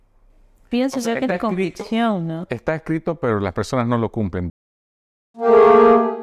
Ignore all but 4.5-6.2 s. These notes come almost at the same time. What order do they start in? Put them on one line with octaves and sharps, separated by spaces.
A#3 G4 A3 G#4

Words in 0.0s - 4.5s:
Pienso que es convicción, ¿no? Está escrito, pero las personas no lo cumplen.